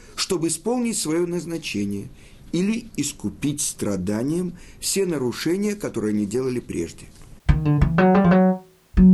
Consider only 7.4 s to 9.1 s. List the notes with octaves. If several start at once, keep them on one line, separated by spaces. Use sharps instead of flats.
D#3
D3
E3
F#3
G3
F3
F#3
F#3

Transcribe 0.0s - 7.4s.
чтобы исполнить свое назначение– или искупить страданием все нарушения, которые они делали прежде.